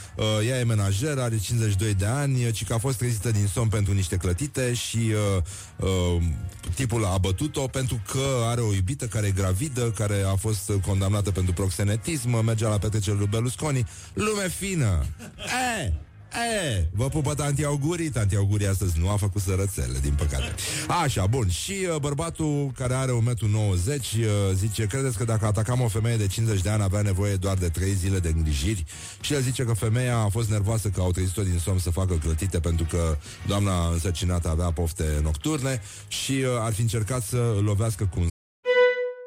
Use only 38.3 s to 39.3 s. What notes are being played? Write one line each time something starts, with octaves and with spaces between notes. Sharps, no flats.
B4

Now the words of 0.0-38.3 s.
Uh, ea e menajer, are 52 de ani, ci că a fost trezită din somn pentru niște clătite și uh, uh, tipul a bătut-o pentru că are o iubită care e gravidă, care a fost condamnată pentru proxenetism, mergea la petrecerea lui Berlusconi. Lume fină! E, E, vă pupă tanti augurii Tanti augurii astăzi nu a făcut sărățele Din păcate. Așa, bun. Și uh, bărbatul care are 1,90 m uh, Zice, credeți că dacă atacam o femeie de 50 de ani Avea nevoie doar de 3 zile de îngrijiri? Și el zice că femeia a fost nervoasă Că au trezit-o din somn să facă clătite Pentru că doamna însărcinată avea pofte nocturne Și uh, ar fi încercat să îl lovească cu un